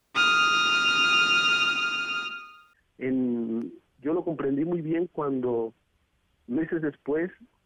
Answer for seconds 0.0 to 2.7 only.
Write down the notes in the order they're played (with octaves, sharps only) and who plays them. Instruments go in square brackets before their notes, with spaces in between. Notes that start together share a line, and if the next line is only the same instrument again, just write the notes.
[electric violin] D#6 F6